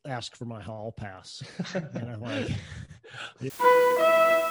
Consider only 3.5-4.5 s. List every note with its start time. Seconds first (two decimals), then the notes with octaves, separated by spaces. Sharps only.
3.61 B4
4.00 E5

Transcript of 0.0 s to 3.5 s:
ask for my hall pass, and I'm like, you